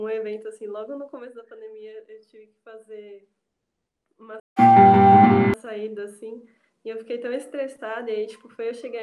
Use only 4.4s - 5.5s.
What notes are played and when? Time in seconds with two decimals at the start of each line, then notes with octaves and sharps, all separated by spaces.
4.59 A#2 G5
4.76 G2
4.94 G2
5.12 G#2
5.23 A#2
5.30 C3